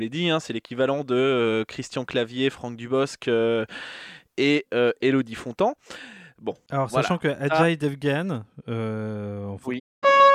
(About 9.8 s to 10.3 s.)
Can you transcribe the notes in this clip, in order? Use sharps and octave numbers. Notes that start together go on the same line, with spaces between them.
C#5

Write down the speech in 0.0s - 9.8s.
l'ai dit. hein, c'est l'équivalent de euh, Christian Clavier, Franck Dubosc euh, et euh, Elodie Fontan. Bon, Alors, Voilà. sachant que Ajay Devgan, euh, Oui.